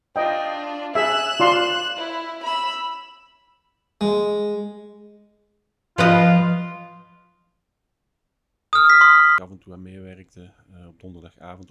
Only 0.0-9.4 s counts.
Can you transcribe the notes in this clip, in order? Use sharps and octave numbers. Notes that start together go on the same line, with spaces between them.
D4 F4 D#5 G5
G#4 E5 F#6 E7
F4 D5 C6
E4
B5 E6
G#3
F3 F4 B4 D#5
D#6 F6
B6
C6 D#6